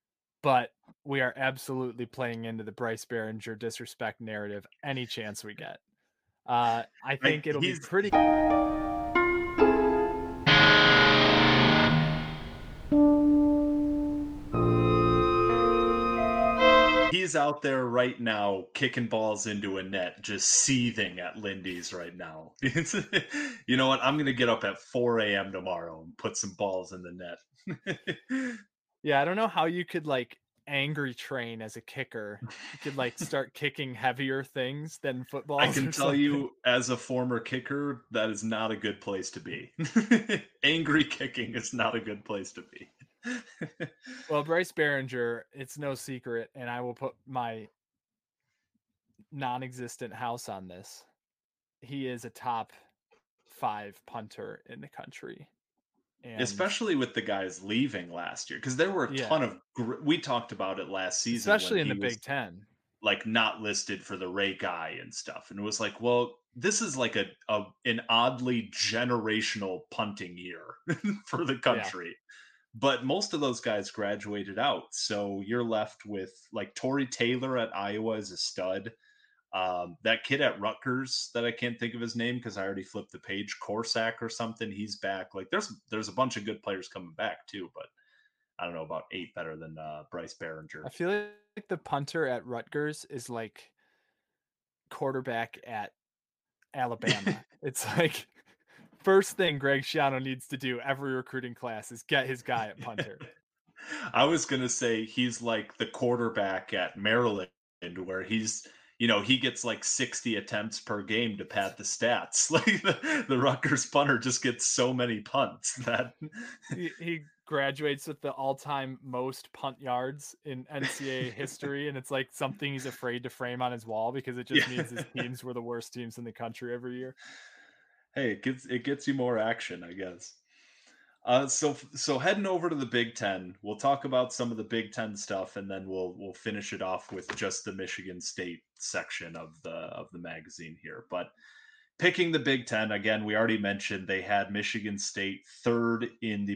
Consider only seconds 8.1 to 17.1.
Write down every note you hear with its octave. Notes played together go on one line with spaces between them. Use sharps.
D#4 D#5 F5 G5 G#5
D5
F4
C4 E4 F4 G#4 A5
D#2 G#3
D4
A#1 C4 F4 A4 D#6
A#3
E5 F5
D#4 C5 E5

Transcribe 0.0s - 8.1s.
but we are absolutely playing into the Bryce Baringer disrespect narrative any chance we get. Uh, I think it'll he's, be pretty.